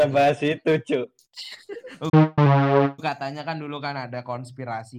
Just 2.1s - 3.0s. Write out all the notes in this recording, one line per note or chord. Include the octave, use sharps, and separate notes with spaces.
D#3
D3
C#3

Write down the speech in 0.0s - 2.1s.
kira-kira? bahas itu, Cuk? Oh